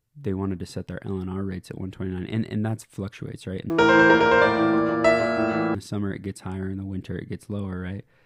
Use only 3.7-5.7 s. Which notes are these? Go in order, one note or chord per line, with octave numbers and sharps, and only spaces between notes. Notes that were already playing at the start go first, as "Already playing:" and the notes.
Already playing: E3
A2 A#4
C5
E3
C5
A#2 A#4
A#4
A#2
C5
A2 D5
E3
A#2
A#2
A#2 E5
A#2
A2
E3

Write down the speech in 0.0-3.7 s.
they wanted to set their LNR rates at 129 and and that fluctuates right in